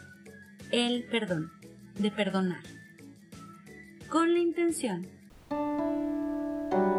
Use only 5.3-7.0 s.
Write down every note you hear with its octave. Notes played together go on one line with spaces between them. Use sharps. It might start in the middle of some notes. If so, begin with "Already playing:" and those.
D4
E4
F#3 G3 F#5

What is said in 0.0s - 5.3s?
el perdón, de perdonar, con la intención